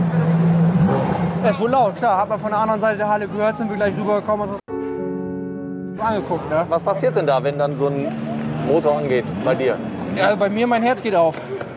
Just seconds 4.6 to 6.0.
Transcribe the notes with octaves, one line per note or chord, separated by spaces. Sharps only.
C#2 F#4 A4
C#3 F#3 C#4
C#2
C#3 F#3 C#4
F#3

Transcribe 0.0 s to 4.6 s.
Das ist wohl laut, klar. Hat man von der anderen Seite der Halle gehört, sind wir gleich rübergekommen und uns